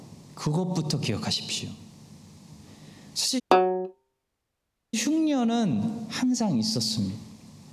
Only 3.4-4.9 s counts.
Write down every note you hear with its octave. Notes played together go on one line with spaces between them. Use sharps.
F#3